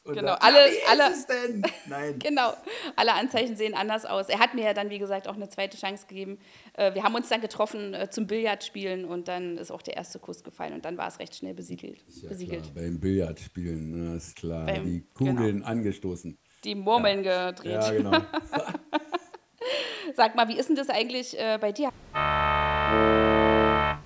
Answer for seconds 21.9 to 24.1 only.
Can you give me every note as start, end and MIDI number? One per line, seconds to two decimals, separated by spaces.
22.14 23.91 38
22.14 23.91 69
22.14 23.91 75
22.89 23.80 45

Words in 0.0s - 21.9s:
Und Genau, dann, alle- ja, alle- ist es denn? Nein. Genau, alle Anzeichen sehen anders aus. Er hat mir ja dann, wie gesagt, auch eine zweite Chance gegeben. Äh, Wir haben uns dann getroffen äh, zum Billardspielen und dann ist auch der erste Kuss gefallen und dann war es recht schnell besiegelt. Ja besiegelt. klar, beim Billardspielen, ne, ist klar. Beim- die Kugeln angestoßen. Die Murmeln gedreht. Ja, genau. Sag mal, wie ist denn das eigentlich äh, bei dir?